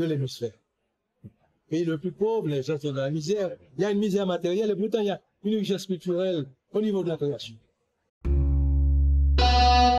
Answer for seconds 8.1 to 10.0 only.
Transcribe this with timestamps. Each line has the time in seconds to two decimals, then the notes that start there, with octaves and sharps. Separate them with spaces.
8.25 C#2
9.39 B4 F#5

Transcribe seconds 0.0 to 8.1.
l'hémisphère? Pays le plus pauvre, les gens sont dans la misère. Il y a une misère matérielle et pourtant il y a une richesse culturelle au niveau de la création.